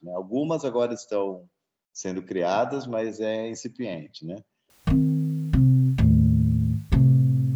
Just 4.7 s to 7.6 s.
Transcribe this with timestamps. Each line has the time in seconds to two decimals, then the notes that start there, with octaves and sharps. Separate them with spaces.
4.87 D#3 C4
5.53 C3
5.98 D#2 A2
6.92 A2 C3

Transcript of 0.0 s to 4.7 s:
Né? Algumas agora estão sendo criadas, mas é incipiente, né?